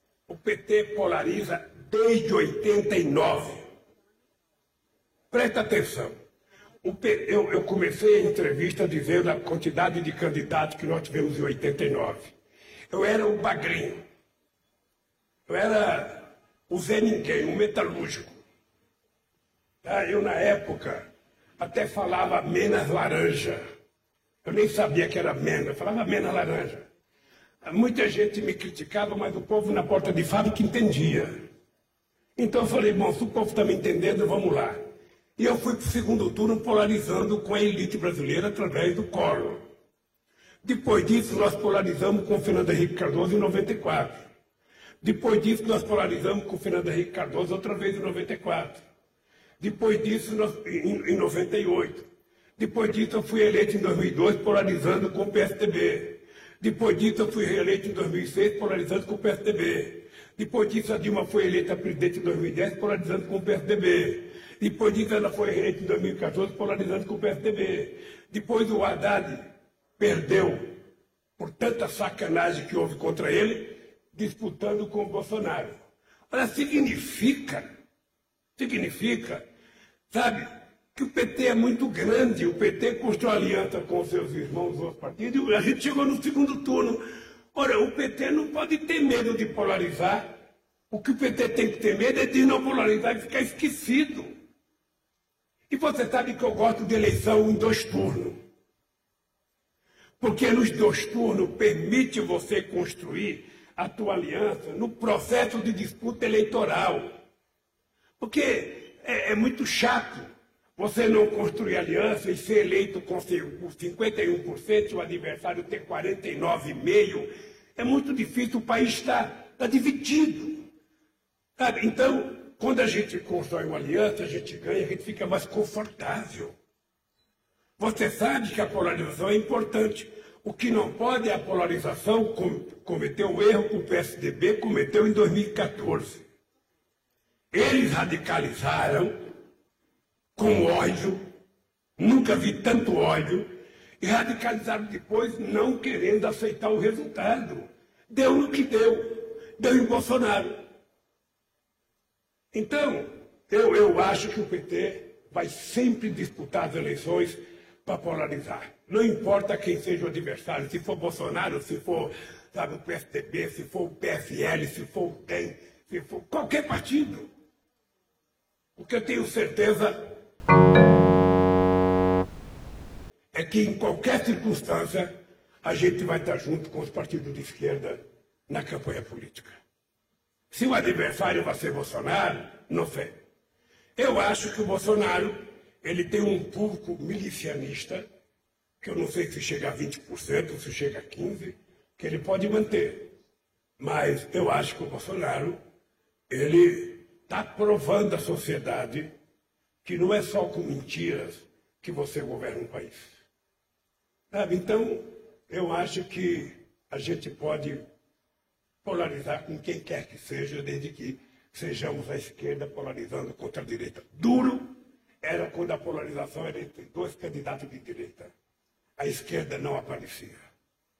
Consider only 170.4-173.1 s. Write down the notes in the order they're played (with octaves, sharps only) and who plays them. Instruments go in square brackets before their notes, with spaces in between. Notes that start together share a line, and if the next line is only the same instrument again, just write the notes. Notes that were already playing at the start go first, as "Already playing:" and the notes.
[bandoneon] F#2 [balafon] D3 F3 F#4
[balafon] E3 G#3 C#5